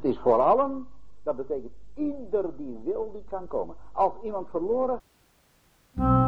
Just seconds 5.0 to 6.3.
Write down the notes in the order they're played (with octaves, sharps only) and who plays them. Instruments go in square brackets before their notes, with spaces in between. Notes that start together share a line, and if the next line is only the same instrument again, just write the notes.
[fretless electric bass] D#1 B1 [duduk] C4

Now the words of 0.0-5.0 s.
is voor allen. Dat betekent ieder die wil, die kan komen. Als iemand verloren